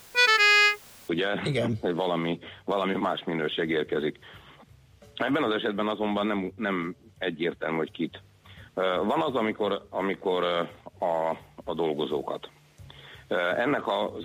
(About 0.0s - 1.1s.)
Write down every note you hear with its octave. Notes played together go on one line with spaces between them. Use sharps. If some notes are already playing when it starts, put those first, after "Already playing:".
B4
A4
G#4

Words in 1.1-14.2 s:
ugye? Igen. Hogy valami, valami más minőség érkezik. Ebben az esetben azonban nem, nem egyértelmű, hogy kit. Van az, amikor, amikor a, a dolgozókat. Ennek az